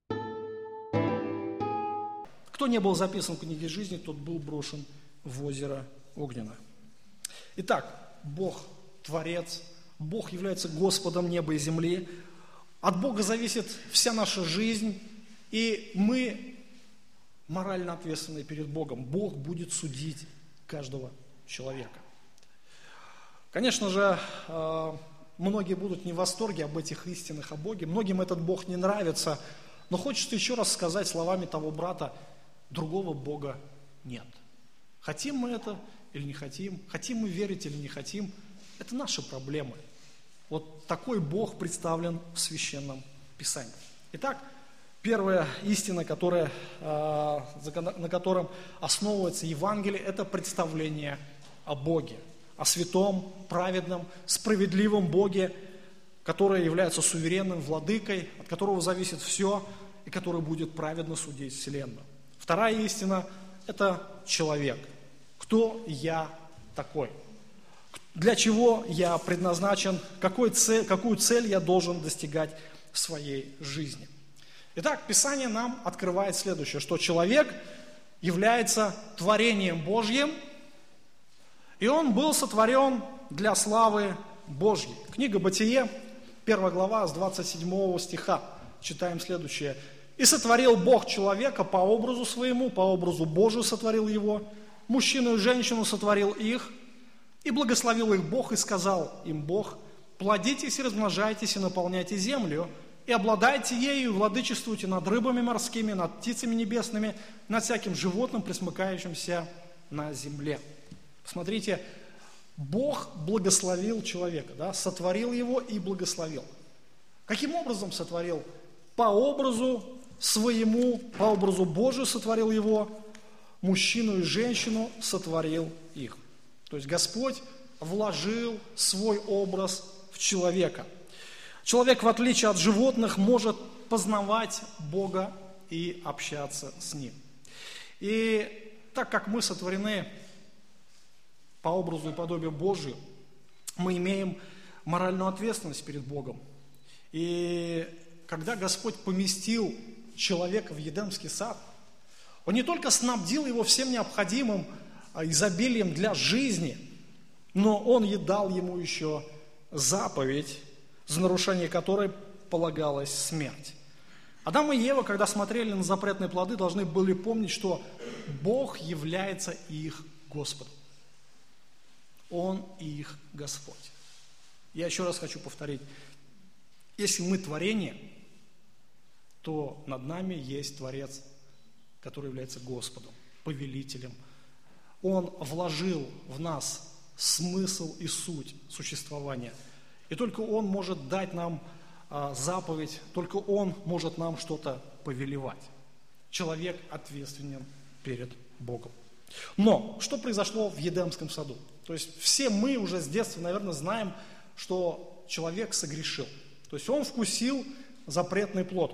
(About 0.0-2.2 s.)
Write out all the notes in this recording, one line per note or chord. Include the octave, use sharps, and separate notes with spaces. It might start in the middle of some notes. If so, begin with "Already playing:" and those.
A4
E3 D4 E4
G4
G#4